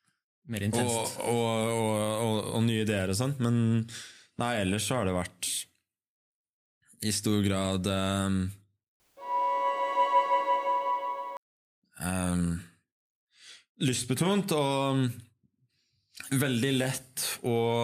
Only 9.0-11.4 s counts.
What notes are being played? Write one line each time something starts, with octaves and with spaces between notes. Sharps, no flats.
C#5 B5